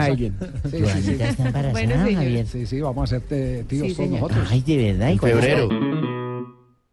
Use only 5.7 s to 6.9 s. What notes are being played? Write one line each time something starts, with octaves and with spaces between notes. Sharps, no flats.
A2
C#3
D#3
B2